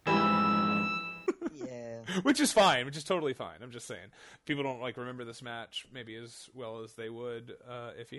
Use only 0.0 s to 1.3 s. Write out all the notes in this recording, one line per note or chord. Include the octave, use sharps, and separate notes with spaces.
F2 G#2 E3 G3 E6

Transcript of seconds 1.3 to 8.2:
yeah. which is fine, which is totally fine. I'm just saying, people don't like remember this match maybe as well as they would uh, if he